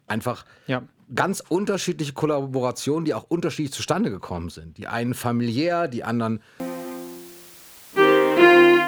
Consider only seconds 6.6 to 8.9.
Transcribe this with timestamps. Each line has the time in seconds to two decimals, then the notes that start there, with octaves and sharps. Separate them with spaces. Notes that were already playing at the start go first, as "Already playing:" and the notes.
Already playing: F3 C4
7.96 D#3 C4 G4
8.38 F4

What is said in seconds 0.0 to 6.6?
einfach Ja. Ganz unterschiedliche Kollaborationen, die auch unterschiedlich zustande gekommen sind. Die einen familiär, die anderen